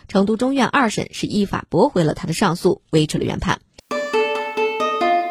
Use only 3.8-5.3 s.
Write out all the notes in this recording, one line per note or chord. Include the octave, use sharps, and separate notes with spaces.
D5
A4
A4
A4
D#5
F4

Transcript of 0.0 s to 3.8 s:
成都中院二审是依法驳回了他的上诉，维持了原判。